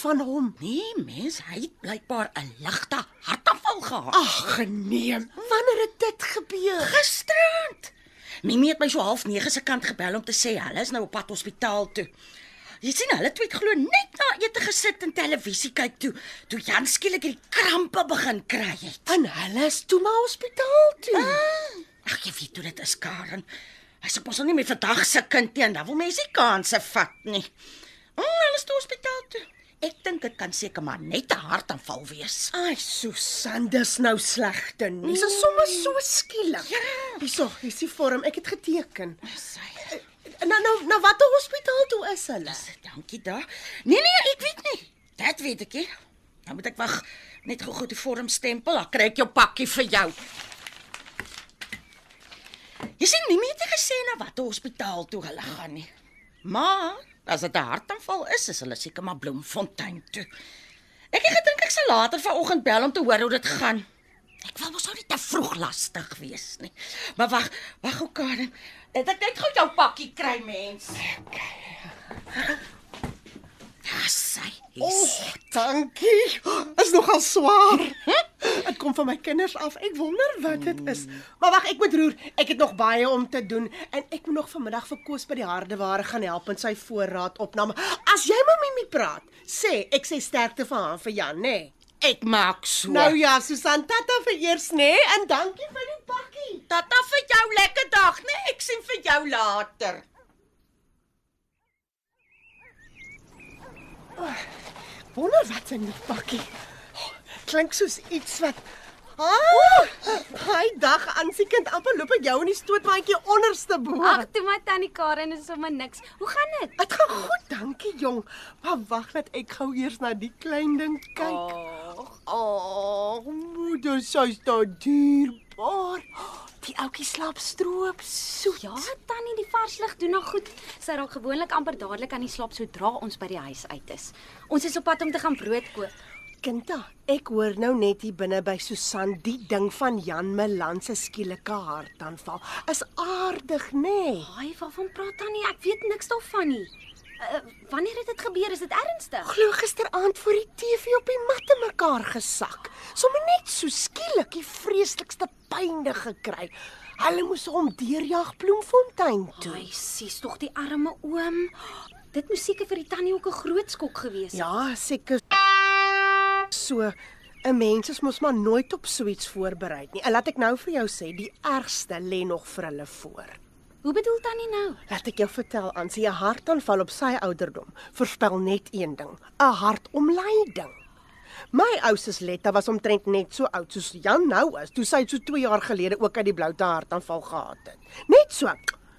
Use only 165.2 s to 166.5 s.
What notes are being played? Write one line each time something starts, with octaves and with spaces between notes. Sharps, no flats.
G4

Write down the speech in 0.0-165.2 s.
van hom. Nee, mens, hy het blykbaar 'n ligte hartaanval gehad. Ag, geneem. Wanneer het dit gebeur? Gisterand. Mimi het my so half 9 se kant gebel om te sê hulle is nou op pad hospitaal toe. Jy sien hulle twee het glo net na ete gesit en televisie kyk toe, toe Jan skielik hierdie krampe begin kry het. En hulle is toe maar hospitaal toe. Ah, Ag, jy weet hoe dit is, Karen. Hy se mos nou nie meer vandag se kind teen, dan wil mense nie kansse vat nie. Mm, hulle is toe hospitaal toe. Ek dink dit kan seker maar net 'n hartaanval wees. Ai, Susan, dis nou slegte nie. Dis sommer so skielik. Ja. Hierso, hier's die vorm. Ek het geteken. Sy. Nou nou nou watter hospitaal toe is hulle? Dankie daar. Nee nee, ek weet nie. Dit weet ek nie. Nou moet ek wag net gou-gou die vorm stempel, dan kry ek jou pakkie vir jou. Jy sien nie meer te gesê na watter hospitaal toe hulle gaan nie. Maar as dit 'n hartaanval is, is hulle seker maar Bloemfontein toe. Ek het gedink ek sal later vanoggend bel om te hoor hoe dit gaan. Ek wil mos nou nie te vroeg lastig wees nie. Maar wag, wag gou Karen. Het ek net gou jou pakkie kry mens. Ja, sy. O, oh, dankie. Is nogal swaar. Dit kom van my kinders af. Ek wonder wat dit is. Maar wag, ek moet roer. Ek het nog baie om te doen en ek moet nog vanmiddag vir Koos by die hardeware gaan help met sy voorraad opname. As jy met Mimi praat, sê ek sê sterkte vir haar vir Jan, nê? Ek maak so. Nou ja, Susan, tata vir eers, nê? En dankie vir die pakkie. tata vir jou lekker dag, né? Ek sien vir jou later. Wonder wat in die pakkie. Klink soos iets wat Ah! Hy dag aan se kind amper loop ek jou in die stootmandjie onderste bo. Ag, toe maar tannie Karen is sommer niks. Hoe gaan dit? Dit gaan goed, dankie jong. Maar wag net ek gou eers na die klein ding kyk. Ag, Oh, moeder, sy's daar dierbaar. Die ouetjie slaap stroop soet. ja, tannie, die vars lig doen nog goed. Sy raak gewoonlik amper dadelik aan die slaap sodra ons by die huis uit is. Ons is op pad om te gaan brood koop. Kinda, ek hoor nou net hier binne by Susan die ding van Jan Melan se skielike hartaanval. Is aardig, nê? Nee. Haai, waarvan praat tannie? Ek weet niks daarvan nie. Uh, wanneer het dit gebeur? Is dit ernstig? Glo gisteraand voor die TV op die mat in mekaar gesak. Sommige net so skielik die vreeslikste pynde gekry. Hulle moes hom deurjag Bloemfontein toe. Ai, sies tog die arme oom. Dit moes seker vir die tannie ook 'n groot skok gewees het. Ja, seker